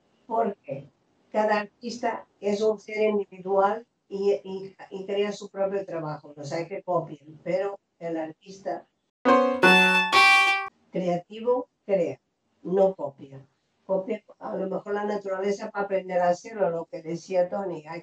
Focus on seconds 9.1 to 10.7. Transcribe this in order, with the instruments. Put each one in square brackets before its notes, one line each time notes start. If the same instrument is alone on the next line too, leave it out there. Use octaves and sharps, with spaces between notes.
[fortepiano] B3 C#4 C5
[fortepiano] F#3 [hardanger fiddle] A5
[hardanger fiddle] G4 [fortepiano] C#6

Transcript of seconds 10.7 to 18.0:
creativo crea, no copia. Copia a lo mejor la naturaleza para aprender a hacerlo, lo que decía Tony, hay